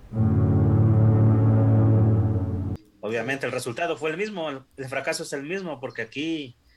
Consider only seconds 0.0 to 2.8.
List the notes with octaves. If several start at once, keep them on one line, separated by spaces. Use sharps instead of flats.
F#2 A2 D3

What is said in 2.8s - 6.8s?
Obviamente el resultado fue el mismo, el fracaso es el mismo, porque aquí,